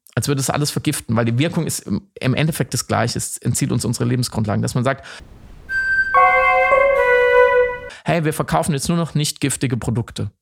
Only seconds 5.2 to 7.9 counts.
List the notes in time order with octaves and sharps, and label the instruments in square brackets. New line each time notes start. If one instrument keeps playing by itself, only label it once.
[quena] G6
[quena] C5 [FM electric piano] F#5 C#6
[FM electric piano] C#5
[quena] B4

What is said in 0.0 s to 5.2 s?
Als würde es alles vergiften, weil die Wirkung ist im Endeffekt das Gleiche. Es entzieht uns unsere Lebensgrundlagen. Dass man sagt,